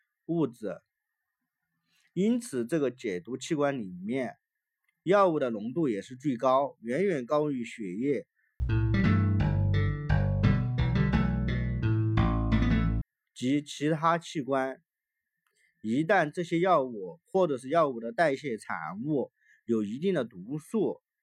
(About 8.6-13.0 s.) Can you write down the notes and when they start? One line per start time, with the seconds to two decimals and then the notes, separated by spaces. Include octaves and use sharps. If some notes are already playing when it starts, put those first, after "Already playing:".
Already playing: B1
8.69 A2
8.94 G3
9.04 G2 E3 A3
9.40 G1
9.74 D3
10.09 G1
10.43 B2 D3 G3
10.78 B1 E3
10.95 D3 G3
11.12 B1 E3 A3
11.48 B2
11.83 A2
12.17 A1
12.51 A1 A3
12.62 B3
12.70 E3 A3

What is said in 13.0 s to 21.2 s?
及其他器官。一旦这些药物或者是药物的代谢产物有一定的毒素，